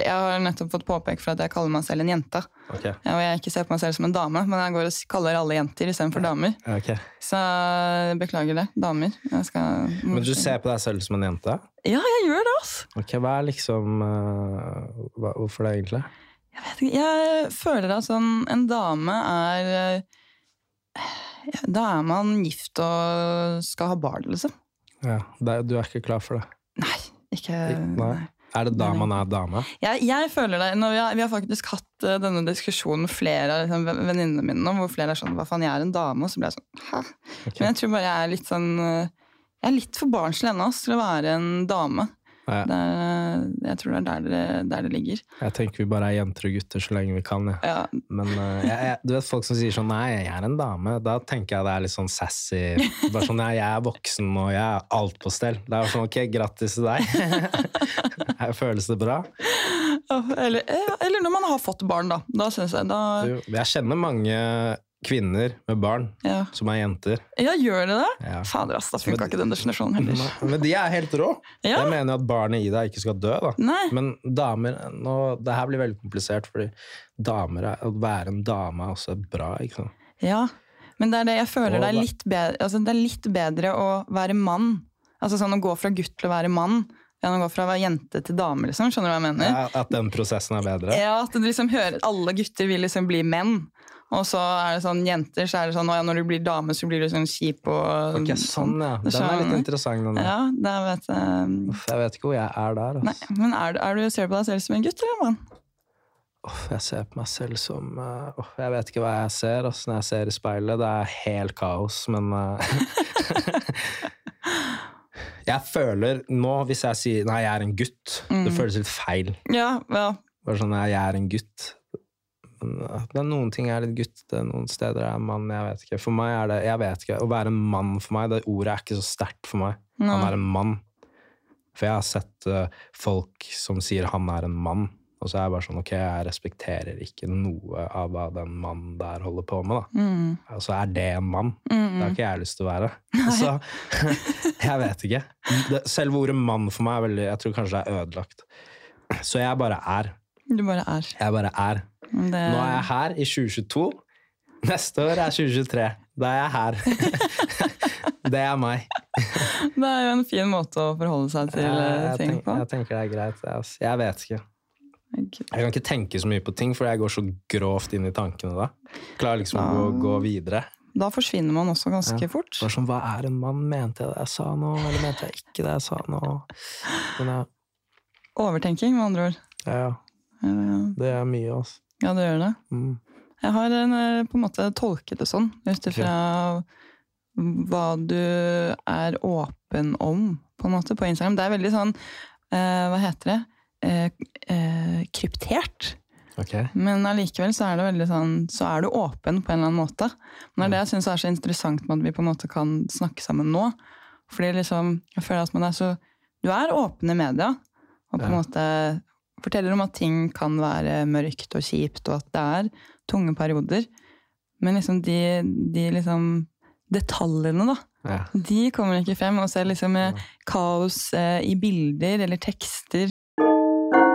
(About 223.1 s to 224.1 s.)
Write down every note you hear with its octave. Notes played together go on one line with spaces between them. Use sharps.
D#4 A4 D#5
C#4 E4 C5 F#5 C#6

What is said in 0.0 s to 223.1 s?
Jeg har nettopp fått påpekt for at jeg kaller meg selv en jente. Okay. Og jeg ikke ser på meg selv som en dame, men jeg går og kaller alle jenter istedenfor damer. Okay. Så beklager det. Damer. Skal, Men du ser på deg selv som en jente? Ja, jeg gjør det, altså. Ok, Hva er liksom uh, hva, Hvorfor det, egentlig? Jeg, vet ikke, jeg føler at sånn, en dame er eh, Da er man gift og skal ha barn, liksom. Ja, det, Du er ikke klar for det? Nei, ikke Nei. Er det da man er dame? Jeg, jeg føler det, når vi, har, vi har faktisk hatt eh, denne diskusjonen flere av liksom, venninnene mine om, hvor flere er sånn Hva faen, jeg er en dame? Og så blir jeg sånn Hæ? Men jeg tror bare jeg er litt sånn eh, Jeg er litt for barnslig ennå til å være en dame. Ja. Det er, jeg tror det er der det, der det ligger. Jeg tenker vi bare er jenter og gutter så lenge vi kan. Ja. Ja, Men øh, jeg, jeg, du vet folk som sier sånn Nei, jeg er en dame. Da tenker jeg det er litt sånn sassy. Bare sånn, Jeg er voksen og jeg er alt på stell. Det er sånn Ok, grattis til deg. Her Føles det bra? eller, eller når man har fått barn, da. Da synes jeg da, Jeg kjenner mange kvinner med barn ja. som er jenter. ja, gjør det det? Ja. Fader, ass, da funka ikke den definisjonen heller. Men de er helt rå. Ja. Jeg mener jo at barnet i deg ikke skal dø. da. Nei. Men damer nå, Det her blir veldig komplisert, fordi damer er, å være en dame er også bra. ikke sant? Ja, men det er det jeg føler det er, litt bedre, altså det er litt bedre å være mann. Altså sånn Å gå fra gutt til å være mann enn å gå fra å være jente til dame. liksom, Skjønner du hva jeg mener? Ja, At den prosessen er bedre. Ja, at du liksom hører Alle gutter vil liksom bli menn. Og så er det sånn jenter, så er det sånn «Å ja, når du blir dame, så blir du sånn kjip og Ok, sånn, ja. Den er litt interessant. den. Ja, det vet jeg. Uff, Jeg vet ikke hvor jeg er der. Nei, Altså. men er er du, ser du på deg selv som en gutt eller en mann? Uff, jeg ser på meg selv som uh, Jeg vet ikke hva jeg ser altså, når jeg ser i speilet. Det er helt kaos, men uh, Jeg føler nå, hvis jeg sier nei, jeg er en gutt, det føles litt feil. Ja, ja. Bare sånn, nei, jeg er en gutt. Det er noen ting jeg er litt gutt, det er noen steder jeg er mann. Jeg vet ikke. For meg er det, jeg vet ikke, Å være en mann for meg, det ordet er ikke så sterkt for meg. Han er en mann. For jeg har sett uh, folk som sier han er en mann, og så er jeg bare sånn, ok, jeg respekterer ikke noe av hva den mannen der holder på med. da. Og så er det en mann. Det har ikke jeg lyst til å være. Så jeg vet ikke. selv selve ordet mann for meg er veldig, jeg tror kanskje det er ødelagt. Så jeg bare er. Du bare er. Jeg bare er. Det, Nå er jeg her i 2022. Neste år er 2023. Da er jeg her. Det er meg. det er jo en fin måte å forholde seg til Jeg, eh, jeg, ting tenker, på. jeg tenker det er greit. Jeg, jeg vet ikke. Jeg kan ikke tenke så mye på ting, for jeg går så grovt inn i tankene da. Klarer liksom å gå, videre. Da forsvinner man også ganske fort. Bare sånn, Hva er en mann? Mente jeg det jeg sa nå, eller mente jeg ikke det jeg sa nå? Men ja, Overtenking, med andre ord. ja, ja. Det er mye, altså. Ja, det gjør det. Mm. Jeg har en, eh, på en måte tolket det sånn, ut ifra hva du er åpen om, på en måte, på Instagram. Det er veldig sånn eh, Hva heter det? Eh, eh, kryptert. Okay. Men allikevel så er det veldig sånn, så er du åpen på en eller annen måte. Men det er det jeg syns er så interessant med at vi på en måte kan snakke sammen nå. Fordi liksom, jeg føler at man er så Du er åpen i media, og på en Ja. måte forteller om at ting kan være mørkt og kjipt, og at det er tunge perioder. Men liksom de, de liksom detaljene, da. Ja. De kommer ikke frem. Og så er det liksom ja. kaos eh, i bilder eller tekster.